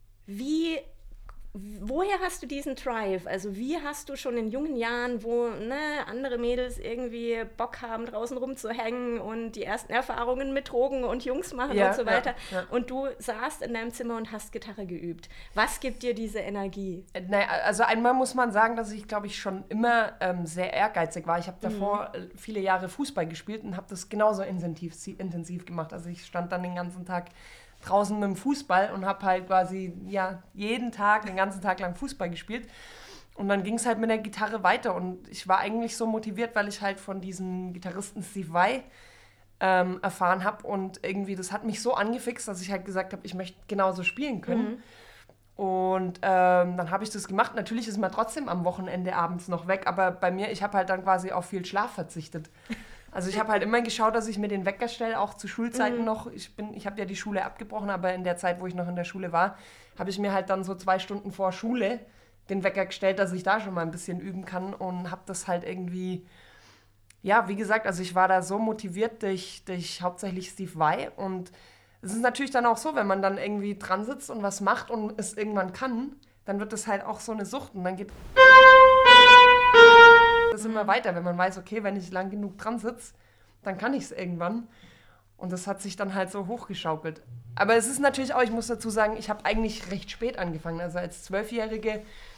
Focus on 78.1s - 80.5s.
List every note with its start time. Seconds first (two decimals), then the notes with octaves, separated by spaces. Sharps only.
78.37 C5
79.06 B4
79.75 A#4